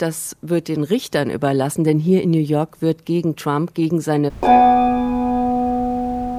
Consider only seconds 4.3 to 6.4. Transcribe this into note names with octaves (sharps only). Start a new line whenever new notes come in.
B3 G#5 D6 D#6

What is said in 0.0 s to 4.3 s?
Das wird den Richtern überlassen, denn hier in New York wird gegen Trump, gegen seine